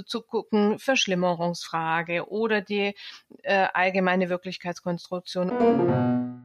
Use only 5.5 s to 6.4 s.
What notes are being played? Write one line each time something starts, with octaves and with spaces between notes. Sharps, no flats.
B3
A#3
C#3
F3
B2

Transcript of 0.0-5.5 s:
zu gucken, Verschlimmerungsfrage oder die äh, allgemeine Wirklichkeitskonstruktion